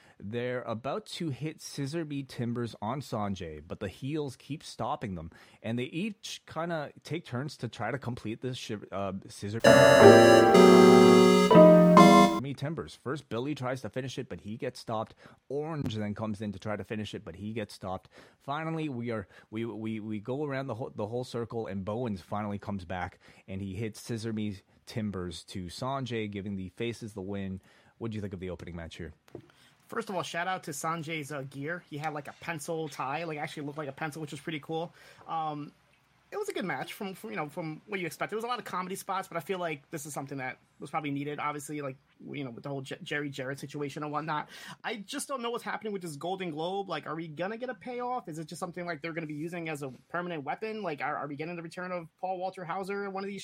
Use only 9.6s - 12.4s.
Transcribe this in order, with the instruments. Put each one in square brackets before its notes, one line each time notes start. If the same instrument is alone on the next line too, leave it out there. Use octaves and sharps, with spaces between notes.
[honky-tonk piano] F#1 C2 [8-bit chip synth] C#5 D5
[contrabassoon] F2 [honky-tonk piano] A2 A#3 G4
[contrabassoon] B2 [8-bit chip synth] F#3 G#4 [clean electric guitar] A3
[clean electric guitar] F3 G4 B5 [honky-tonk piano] A3 D#4
[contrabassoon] E2 [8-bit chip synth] G3 F5 [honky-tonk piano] C6